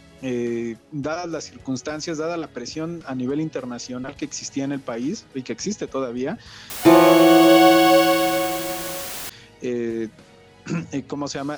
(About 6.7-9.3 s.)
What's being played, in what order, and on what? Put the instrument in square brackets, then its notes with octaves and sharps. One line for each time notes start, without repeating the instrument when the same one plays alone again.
[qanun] E3 F3 [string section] C#5 F#5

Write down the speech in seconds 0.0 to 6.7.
eh, dadas las circunstancias, dada la presión a nivel internacional que existía en el país y que existe todavía,